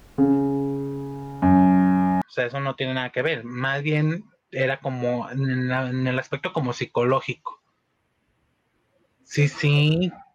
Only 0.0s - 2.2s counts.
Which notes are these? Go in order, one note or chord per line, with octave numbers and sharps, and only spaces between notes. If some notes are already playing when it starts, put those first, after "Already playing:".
C#3
F#2